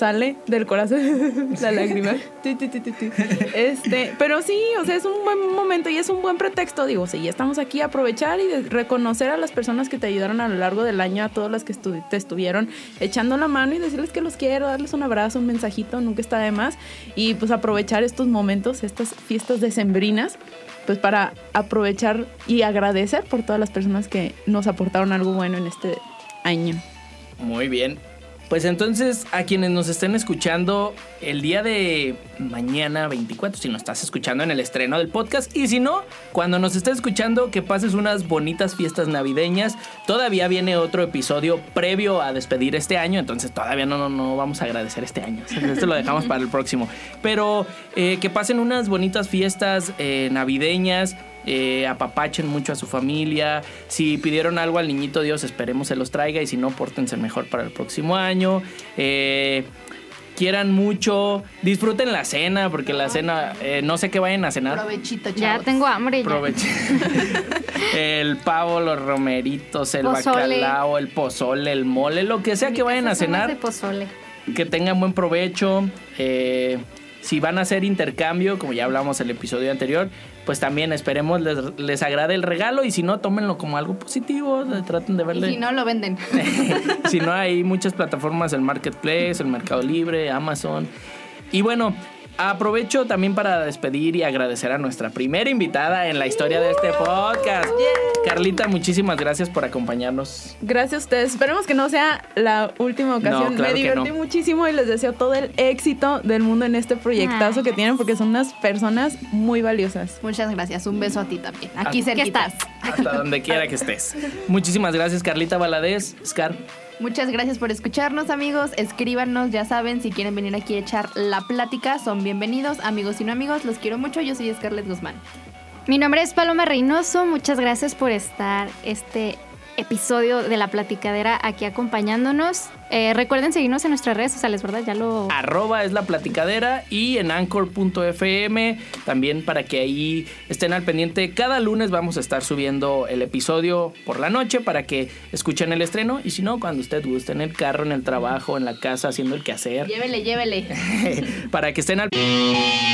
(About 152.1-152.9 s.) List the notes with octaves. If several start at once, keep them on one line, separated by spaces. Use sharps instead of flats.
B3 F#4
A#2 G#5